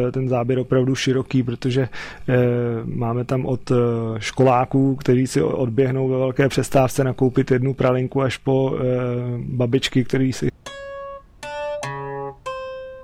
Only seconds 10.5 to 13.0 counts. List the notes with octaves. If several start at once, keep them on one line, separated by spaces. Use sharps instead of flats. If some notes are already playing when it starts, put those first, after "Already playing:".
C#5
D4
C#3
C5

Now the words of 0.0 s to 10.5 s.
ten záběr opravdu široký, protože máme tam od školáků, kteří si odběhnou ve velké přestávce nakoupit jednu pralinku až po babičky, který si